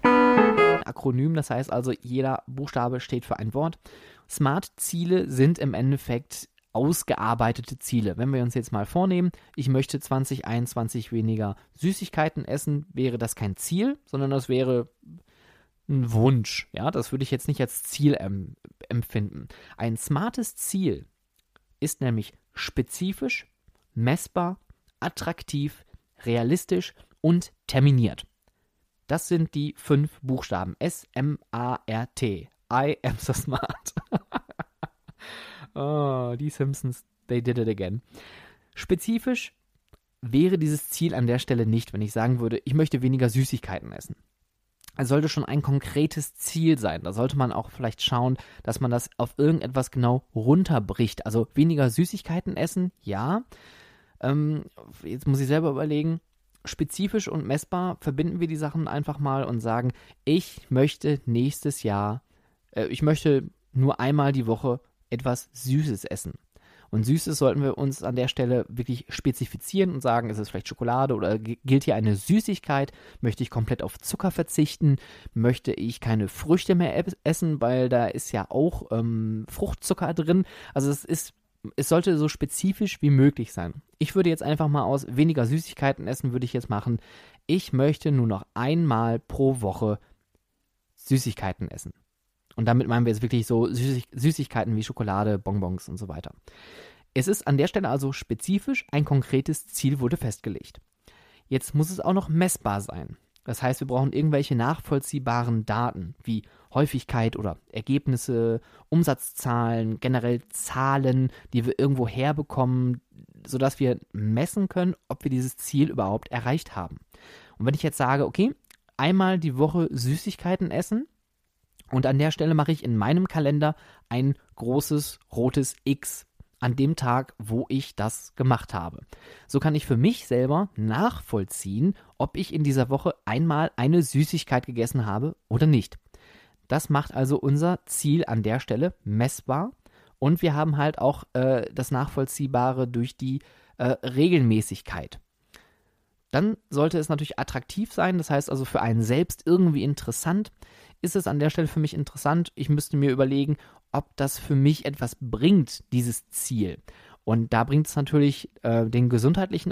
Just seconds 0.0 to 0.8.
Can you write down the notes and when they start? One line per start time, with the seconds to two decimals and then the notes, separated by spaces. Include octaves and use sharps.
0.05 B3 D4 B5 F6
0.37 A3 G#4 A4
0.57 E3 G#4 C#5 F5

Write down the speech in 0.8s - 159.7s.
Akronym, das heißt also, jeder Buchstabe steht für ein Wort. Smart-Ziele sind im Endeffekt ausgearbeitete Ziele. Wenn wir uns jetzt mal vornehmen, ich möchte 2021 weniger Süßigkeiten essen, wäre das kein Ziel, sondern das wäre ein Wunsch. Ja, das würde ich jetzt nicht als Ziel ähm, empfinden. Ein smartes Ziel ist nämlich spezifisch, messbar, attraktiv, realistisch und terminiert. Das sind die fünf Buchstaben. S-M-A-R-T. I am so smart. Oh, die Simpsons, they did it again. Spezifisch wäre dieses Ziel an der Stelle nicht, wenn ich sagen würde, ich möchte weniger Süßigkeiten essen. Es sollte schon ein konkretes Ziel sein. Da sollte man auch vielleicht schauen, dass man das auf irgendetwas genau runterbricht. Also weniger Süßigkeiten essen, ja. Ähm, jetzt muss ich selber überlegen. Spezifisch und messbar verbinden wir die Sachen einfach mal und sagen, ich möchte nächstes Jahr, äh, ich möchte nur einmal die Woche etwas Süßes essen. Und Süßes sollten wir uns an der Stelle wirklich spezifizieren und sagen, ist es vielleicht Schokolade oder gilt hier eine Süßigkeit? Möchte ich komplett auf Zucker verzichten? Möchte ich keine Früchte mehr essen, weil da ist ja auch ähm, Fruchtzucker drin? Also es ist, es sollte so spezifisch wie möglich sein. Ich würde jetzt einfach mal aus weniger Süßigkeiten essen, würde ich jetzt machen. Ich möchte nur noch einmal pro Woche Süßigkeiten essen. Und damit meinen wir jetzt wirklich so Süßig Süßigkeiten wie Schokolade, Bonbons und so weiter. Es ist an der Stelle also spezifisch, ein konkretes Ziel wurde festgelegt. Jetzt muss es auch noch messbar sein. Das heißt, wir brauchen irgendwelche nachvollziehbaren Daten wie Häufigkeit oder Ergebnisse, Umsatzzahlen, generell Zahlen, die wir irgendwo herbekommen, sodass wir messen können, ob wir dieses Ziel überhaupt erreicht haben. Und wenn ich jetzt sage, okay, einmal die Woche Süßigkeiten essen, und an der Stelle mache ich in meinem Kalender ein großes rotes X an dem Tag, wo ich das gemacht habe. So kann ich für mich selber nachvollziehen, ob ich in dieser Woche einmal eine Süßigkeit gegessen habe oder nicht. Das macht also unser Ziel an der Stelle messbar und wir haben halt auch äh, das Nachvollziehbare durch die äh, Regelmäßigkeit. Dann sollte es natürlich attraktiv sein, das heißt also für einen selbst irgendwie interessant ist es an der Stelle für mich interessant. Ich müsste mir überlegen, ob das für mich etwas bringt, dieses Ziel. Und da bringt es natürlich äh, den gesundheitlichen